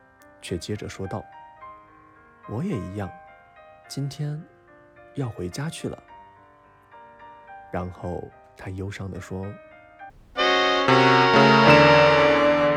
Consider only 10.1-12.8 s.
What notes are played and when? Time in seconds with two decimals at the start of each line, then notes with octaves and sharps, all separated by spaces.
10.38 C#4 F#4 C5 D#5
10.88 C3 C#4 F#4 A#4
11.34 C#3 A3
11.66 E2 D3 D5 E7